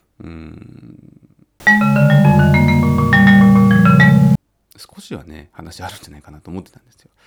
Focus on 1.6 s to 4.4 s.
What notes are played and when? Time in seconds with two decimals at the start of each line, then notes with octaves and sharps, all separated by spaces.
1.67 G#3
1.81 C#3
1.96 D3
2.10 G3
2.25 F2
2.39 D#3
2.54 A#3
2.68 A#3
2.83 A#2
2.98 A#2
3.13 G3
3.27 G3
3.41 A#2
3.56 A#2
3.71 F3
3.85 C#3
4.00 G#3